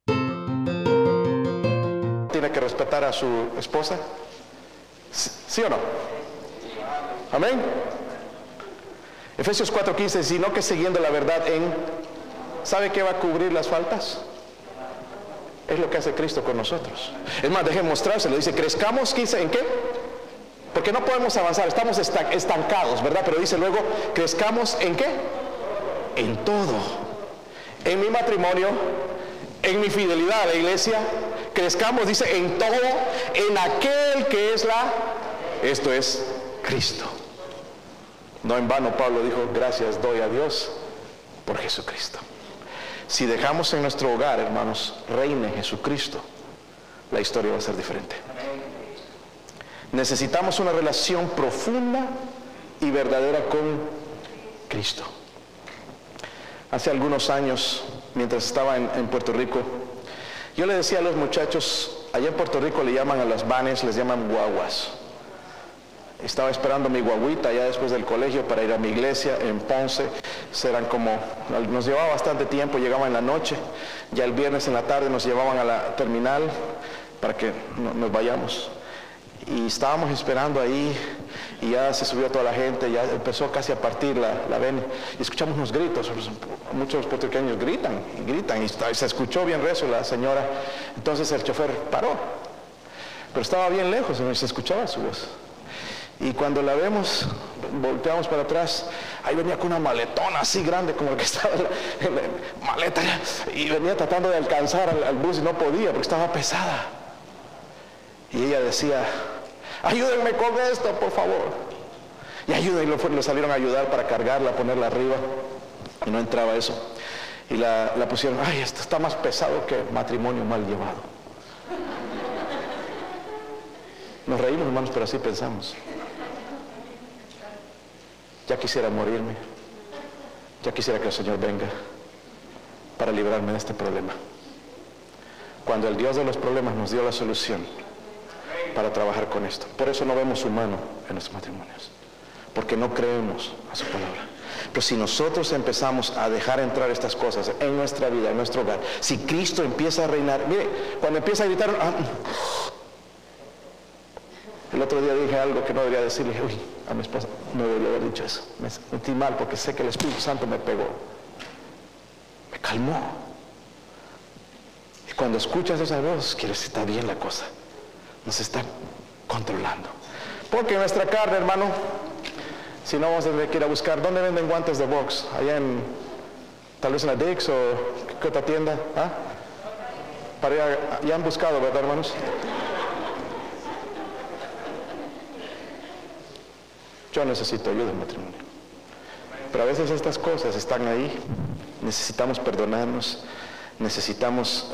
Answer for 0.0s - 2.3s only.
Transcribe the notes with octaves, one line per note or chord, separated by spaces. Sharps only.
C3 A4
F3
C3
F3
C3 A#4
F3
C3
F3
A#2 C5
F3
A#2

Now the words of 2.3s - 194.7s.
tiene que respetar a su esposa? ¿Sí o no? Amén. Efesios 4:15, sino que siguiendo la verdad en, ¿sabe qué va a cubrir las faltas? Es lo que hace Cristo con nosotros. Es más, dejen mostrárselo. Dice, crezcamos, ¿en qué? Porque no podemos avanzar, estamos estancados, ¿verdad? Pero dice luego, crezcamos en qué? En todo. En mi matrimonio, en mi fidelidad a la iglesia, crezcamos, dice, en todo, en aquel que es la, esto es Cristo. No en vano Pablo dijo, gracias doy a Dios por Jesucristo. Si dejamos en nuestro hogar, hermanos, reine Jesucristo, la historia va a ser diferente. Necesitamos una relación profunda y verdadera con Cristo. Hace algunos años, mientras estaba en, en Puerto Rico, yo le decía a los muchachos, allá en Puerto Rico le llaman a las vanes, les llaman guaguas. Estaba esperando mi guaguita ya después del colegio para ir a mi iglesia en Ponce. Serán como, nos llevaba bastante tiempo, llegaba en la noche. Ya el viernes en la tarde nos llevaban a la terminal para que nos vayamos. Y estábamos esperando ahí y ya se subió toda la gente, ya empezó casi a partir la, la y escuchamos unos gritos, muchos puertorriqueños gritan, y gritan, y se escuchó bien rezo la señora, entonces el chofer paró, pero estaba bien lejos, y se escuchaba su voz. Y cuando la vemos, volteamos para atrás, ahí venía con una maletona así grande como el que estaba en la, maleta, y venía tratando de alcanzar al, al bus y no podía porque estaba pesada. Y ella decía, ayúdenme con esto, por favor. Y y lo, salieron a ayudar para cargarla, ponerla arriba. Y no entraba eso. Y la, la pusieron, ay, esto está más pesado que matrimonio mal llevado. Nos reímos, hermanos, pero así pensamos. Ya quisiera morirme. Ya quisiera que el Señor venga para librarme de este problema. Cuando el Dios de los problemas nos dio la solución, para trabajar con esto. Por eso no vemos humano en nuestros matrimonios, porque no creemos a su palabra. Pero si nosotros empezamos a dejar entrar estas cosas en nuestra vida, en nuestro hogar, si Cristo empieza a reinar, mire, cuando empieza a gritar, ah, el otro día dije algo que no debería decirle, uy, a mi esposa, no debería haber dicho eso. Me sentí mal porque sé que el Espíritu Santo me pegó. Me calmó. Y cuando escuchas esa voz, quieres está bien la cosa nos está controlando. Porque nuestra carne, hermano, si no vamos a tener que ir a buscar, ¿dónde venden guantes de box? Allá en, tal vez en la Dix o qué otra tienda, ¿ah? Ya han buscado, ¿verdad, hermanos? Yo necesito ayuda en matrimonio. Pero a veces estas cosas están ahí. Necesitamos perdonarnos, necesitamos